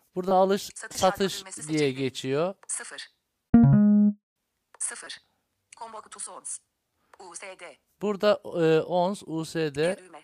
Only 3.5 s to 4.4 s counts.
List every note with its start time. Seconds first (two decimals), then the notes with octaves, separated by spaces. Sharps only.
3.54 A#3
3.63 C#3
3.73 G#3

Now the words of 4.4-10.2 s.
0. Combo kutusu ons. USD. Burada e, ons USD.